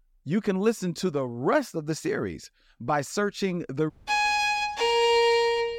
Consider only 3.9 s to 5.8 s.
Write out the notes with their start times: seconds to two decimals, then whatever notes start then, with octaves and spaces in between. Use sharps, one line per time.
4.08 G#5
4.77 A#4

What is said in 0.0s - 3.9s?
you can listen to the rest of the series by searching The